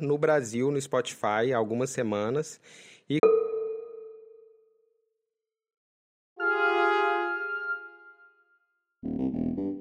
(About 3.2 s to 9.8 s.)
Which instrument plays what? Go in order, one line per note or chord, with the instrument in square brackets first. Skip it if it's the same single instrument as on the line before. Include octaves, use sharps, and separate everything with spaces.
[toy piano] A4 A#4
[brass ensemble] F4 G4 G#4 [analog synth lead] F6
[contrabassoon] D#1
C2
E1
G2